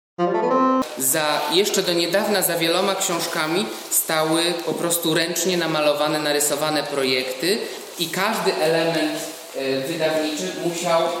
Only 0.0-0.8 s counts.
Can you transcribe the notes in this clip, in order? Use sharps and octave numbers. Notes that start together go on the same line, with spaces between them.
F3
G3
A3
B3
C4